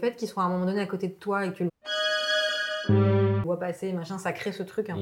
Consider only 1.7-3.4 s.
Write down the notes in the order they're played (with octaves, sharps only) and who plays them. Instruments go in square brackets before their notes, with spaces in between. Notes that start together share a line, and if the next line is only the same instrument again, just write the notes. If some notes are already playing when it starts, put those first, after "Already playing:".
[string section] D#5 F#6 G#6
[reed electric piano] G#2 [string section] G3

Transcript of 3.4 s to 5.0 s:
vois passer, machin, ça crée ce truc un Mm.